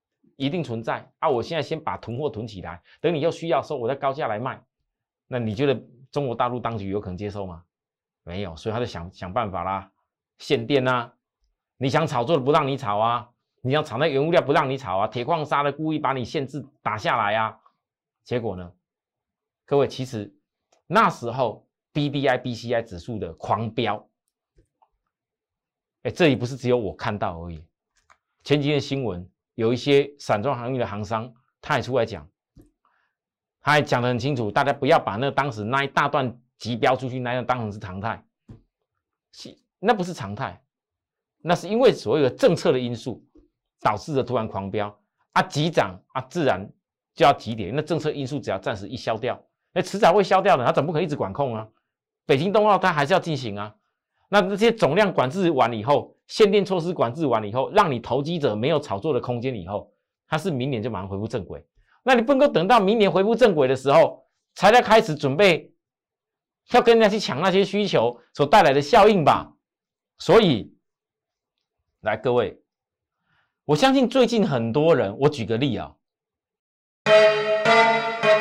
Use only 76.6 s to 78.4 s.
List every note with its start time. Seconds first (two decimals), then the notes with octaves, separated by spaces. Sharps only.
77.06 G#3
77.65 A3
78.23 G#3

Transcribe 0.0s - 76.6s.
一定存在啊，我现在先把囤货囤起来，等你要需要时候，我再高价来卖，那你觉得中国大陆当局有可能接受吗？没有，所以他就想想办法啦，限电呐，你想炒作的不让你炒啊，你要炒那原物料不让你炒啊，铁矿砂的故意把你限制打下来啊，结果呢，各位其实 那时候 B D I B C I 指数的狂飙，哎，这里不是只有我看到而已，前几天新闻有一些散装航运的行商，他也出来讲，他也讲得很清楚，大家不要把那当时那一大段。急飙出去，那样当成是常态，是那不是常态，那是因为所有的政策的因素。导致的突然狂飙啊，急涨啊，自然就要急跌。那政策因素只要暂时一消掉，那迟早会消掉的，它总不可能一直管控啊。北京冬奥它还是要进行啊。那这些总量管制完以后，限电措施管制完以后，让你投机者没有炒作的空间以后，它是明年就马上恢复正轨。那你不能够等到明年恢复正轨的时候，才在开始准备要跟人家去抢那些需求所带来的效应吧？所以，来各位，我相信最近很多人，我举个例啊，